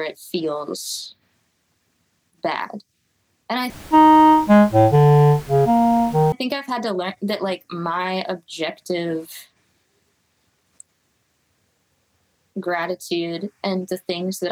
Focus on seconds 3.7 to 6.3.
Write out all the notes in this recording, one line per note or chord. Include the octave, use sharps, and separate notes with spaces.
D#4
G#3
A2
D3
C#3
A#3
D#3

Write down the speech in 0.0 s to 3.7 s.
it feels bad. And I